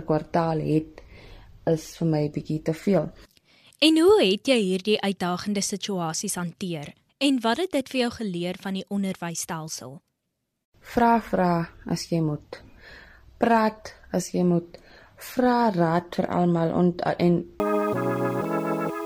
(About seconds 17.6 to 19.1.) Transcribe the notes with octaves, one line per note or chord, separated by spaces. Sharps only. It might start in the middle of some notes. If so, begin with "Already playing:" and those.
Already playing: G#3 D#4 G#4
B2 F#3 C#4 E4 G#4
E3 G#3 C#4 E4 A4
E4 G#4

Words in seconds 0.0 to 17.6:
kwartaal het is vir my bietjie te veel. En hoe het jy hierdie uitdagende situasies hanteer? En wat het dit vir jou geleer van die onderwysstelsel? Vra vra as jy moet. Praat as jy moet. Vra raad vir almal en en